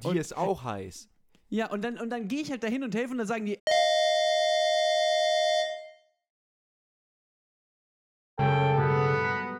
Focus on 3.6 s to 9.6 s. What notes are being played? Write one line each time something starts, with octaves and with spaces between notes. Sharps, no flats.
D#5 F5
F#2 C#3 G#3 A4 G5
G2 B2 A3 B3
A#5 F#6 B6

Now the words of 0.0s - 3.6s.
Die und, ist auch heiß. Ja, und dann, und dann gehe ich halt dahin und helfe und dann sagen die,